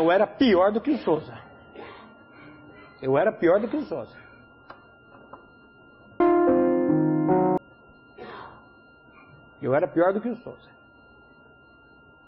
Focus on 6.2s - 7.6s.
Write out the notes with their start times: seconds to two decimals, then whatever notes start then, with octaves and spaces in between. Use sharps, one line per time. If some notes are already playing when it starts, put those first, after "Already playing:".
Already playing: D#4 F4
6.47 C4
6.88 D#3
7.28 F#3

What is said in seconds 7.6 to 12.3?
Eu era pior do que o Souza.